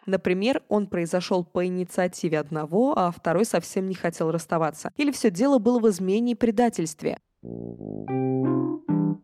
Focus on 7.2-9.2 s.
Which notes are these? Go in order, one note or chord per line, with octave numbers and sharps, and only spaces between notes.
A#1
G#1
C3 G4 G5
C#4 D#4 F4
E3 G3 D4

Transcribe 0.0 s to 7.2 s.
Например, он произошел по инициативе одного, а второй совсем не хотел расставаться. Или все дело было в измене и предательстве.